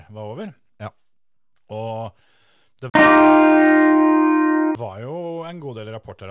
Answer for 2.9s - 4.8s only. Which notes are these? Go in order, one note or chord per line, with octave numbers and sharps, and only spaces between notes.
D#4 F4 G4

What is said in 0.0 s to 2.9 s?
var over. Ja. Og det